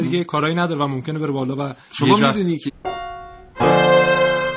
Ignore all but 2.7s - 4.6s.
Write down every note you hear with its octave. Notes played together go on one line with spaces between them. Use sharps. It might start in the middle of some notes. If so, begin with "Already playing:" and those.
F#4 F5
B2 D3 F3 A4 C5 G#5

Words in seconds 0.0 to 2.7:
دیگه کارایی نداره و ممکنه بره بالا و شما می‌دونی که